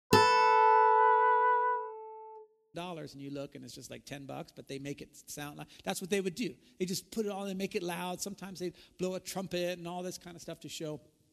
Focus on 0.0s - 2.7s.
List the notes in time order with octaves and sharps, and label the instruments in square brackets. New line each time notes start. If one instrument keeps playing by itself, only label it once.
[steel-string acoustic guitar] A4 [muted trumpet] B4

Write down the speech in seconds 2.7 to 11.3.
dollars. And you look and it's just like 10 bucks, but they make it sound like that's what they would do. They just put it all and make it loud. Sometimes they'd blow a trumpet and all this kind of stuff to show